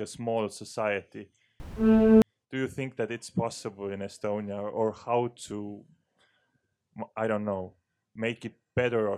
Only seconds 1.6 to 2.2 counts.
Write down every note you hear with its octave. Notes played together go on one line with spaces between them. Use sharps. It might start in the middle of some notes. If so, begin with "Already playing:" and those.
A3